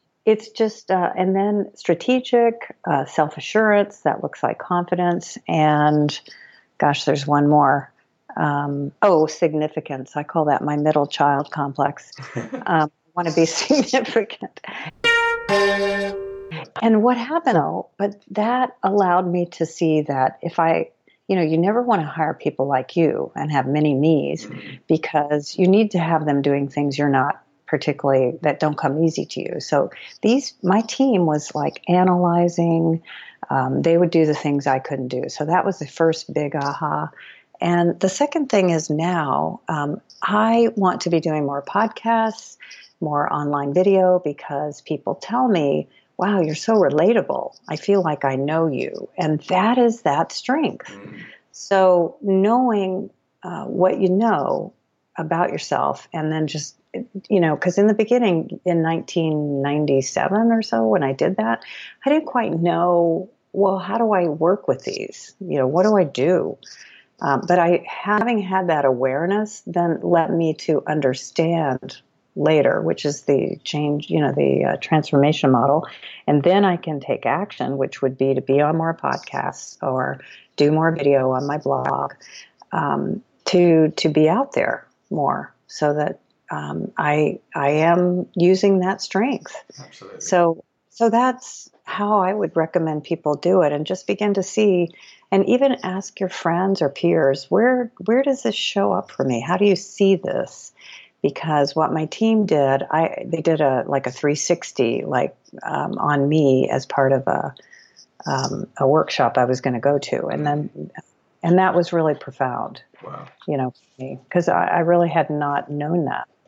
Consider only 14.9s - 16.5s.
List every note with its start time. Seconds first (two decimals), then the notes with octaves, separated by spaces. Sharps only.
15.04 A#4
15.49 G3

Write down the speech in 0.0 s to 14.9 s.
it's just uh, and then strategic, uh, self assurance. That looks like confidence and gosh, there's one more. Um, oh, significance. I call that my middle child complex. Um, want to be significant.